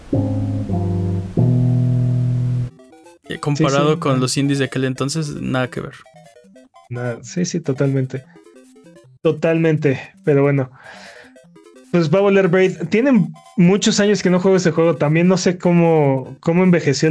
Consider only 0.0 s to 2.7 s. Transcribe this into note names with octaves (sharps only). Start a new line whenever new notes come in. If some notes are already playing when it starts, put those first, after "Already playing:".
G#2 C#3 C4
G2 F3
B2 E3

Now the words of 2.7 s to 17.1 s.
eh, comparado Sí, sí. con los indies de aquel entonces, nada que ver. nada, sí, sí, totalmente. Totalmente, pero bueno. Pues va a volver Braid. Tienen muchos años que no juego ese juego. También no sé cómo, cómo envejeció